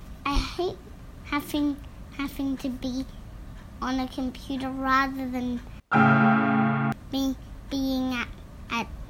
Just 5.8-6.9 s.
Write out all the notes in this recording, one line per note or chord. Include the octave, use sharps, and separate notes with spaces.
A2 C#3 G5 E6 F6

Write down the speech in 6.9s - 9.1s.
me being at, at,